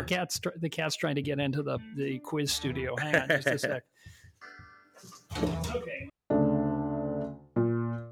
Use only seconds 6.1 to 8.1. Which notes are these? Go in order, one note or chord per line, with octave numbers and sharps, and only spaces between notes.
D2 C#3 A3 D4
A#2